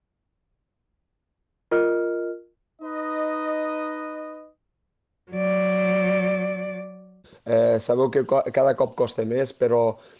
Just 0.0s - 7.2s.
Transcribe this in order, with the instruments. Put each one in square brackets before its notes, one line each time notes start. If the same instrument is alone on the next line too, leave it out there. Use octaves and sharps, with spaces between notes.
[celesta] F4 A#4 D#5 F6
[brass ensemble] D#4 B4 D#5
[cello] F#3 D5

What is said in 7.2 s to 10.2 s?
Eh, sabeu que cada cop costa més, però